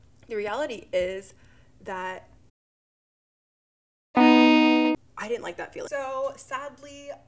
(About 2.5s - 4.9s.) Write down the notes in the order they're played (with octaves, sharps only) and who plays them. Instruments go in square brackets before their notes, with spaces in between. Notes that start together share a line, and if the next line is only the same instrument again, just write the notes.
[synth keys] B3 [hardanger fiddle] D#4